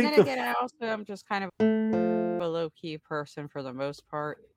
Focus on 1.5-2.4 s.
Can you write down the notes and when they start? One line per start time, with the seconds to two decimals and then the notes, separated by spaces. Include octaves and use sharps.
1.60 A3
1.93 F3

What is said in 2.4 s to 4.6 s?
a low key person for the most part.